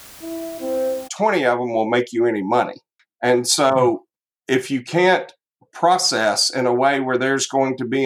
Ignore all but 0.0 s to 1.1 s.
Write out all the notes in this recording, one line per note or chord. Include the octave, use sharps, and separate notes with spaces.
E4
C4